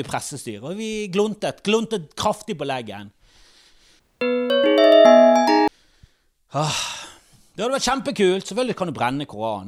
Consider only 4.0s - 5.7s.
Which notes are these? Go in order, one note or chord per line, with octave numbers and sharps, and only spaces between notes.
B3 B4
C#5
D#4 G#4
E5
D#5
E5
B3 G#5
G#5
D#4 G#4 A#5